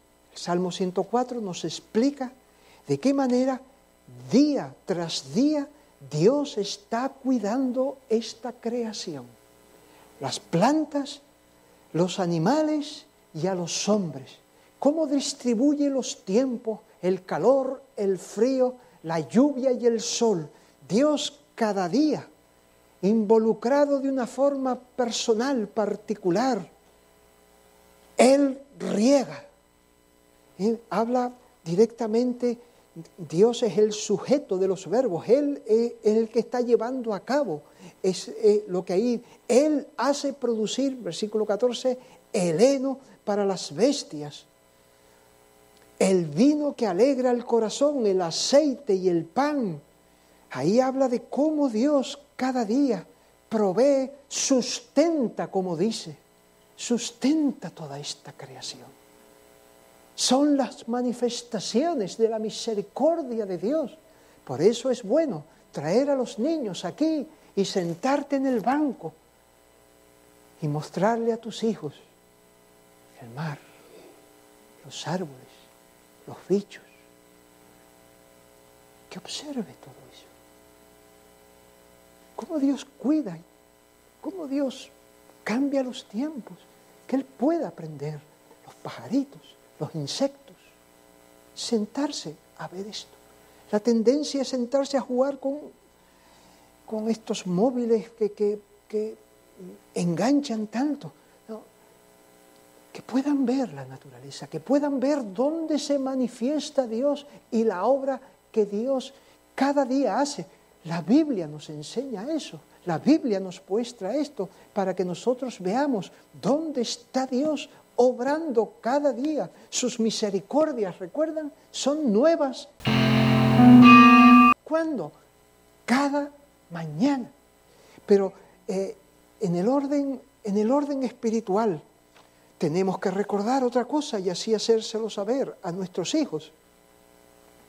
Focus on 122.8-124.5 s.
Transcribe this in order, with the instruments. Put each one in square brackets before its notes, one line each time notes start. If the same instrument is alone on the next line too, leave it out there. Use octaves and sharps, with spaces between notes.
[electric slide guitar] C3 A3
[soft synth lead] B3
[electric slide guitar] A#3 [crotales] D6 D#7